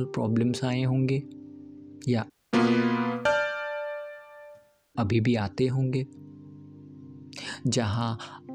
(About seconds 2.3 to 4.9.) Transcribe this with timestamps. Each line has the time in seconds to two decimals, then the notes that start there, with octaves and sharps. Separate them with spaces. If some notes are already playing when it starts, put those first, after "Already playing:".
2.53 B2 A#3 B3 F4 B4
3.25 D5 A5 F6 G6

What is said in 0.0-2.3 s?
प्रॉब्लम्स आए होंगे या